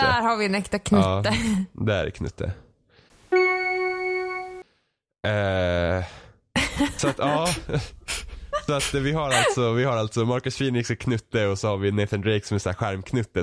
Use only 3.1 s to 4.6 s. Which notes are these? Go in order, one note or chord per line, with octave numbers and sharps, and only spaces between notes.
F#4 C#7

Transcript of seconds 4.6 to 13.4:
Eh, så att ja. Så att vi har alltså, vi har alltså Marcus Phoenix är knutte och så har vi Nathan Drake som är så här skärmknutte.